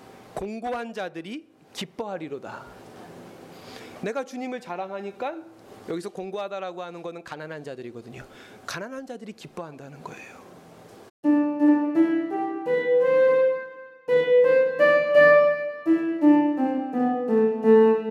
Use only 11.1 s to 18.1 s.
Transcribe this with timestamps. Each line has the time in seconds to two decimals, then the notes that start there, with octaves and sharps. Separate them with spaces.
11.24 D4
11.60 D4
11.95 E4
12.31 G4
12.67 B4
13.02 C5
14.09 B4
14.44 C5
14.80 D5
15.15 D5
15.86 E4
16.22 D4
16.58 C4
16.93 B3
17.28 A3
17.64 A3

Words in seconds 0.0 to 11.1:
공고한 자들이 기뻐하리로다. 내가 주님을 자랑하니까 여기서 공고하다라고 하는 것은 가난한 자들이거든요. 가난한 자들이 기뻐한다는 거예요.